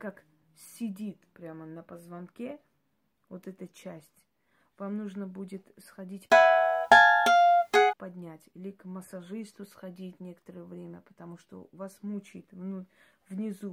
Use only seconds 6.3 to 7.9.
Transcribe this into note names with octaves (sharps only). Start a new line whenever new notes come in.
B4 E5 F#5 G#5
F5 G#5 A5
F5
G#4 F#5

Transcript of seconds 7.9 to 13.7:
поднять или к массажисту сходить некоторое время, потому что вас мучает внизу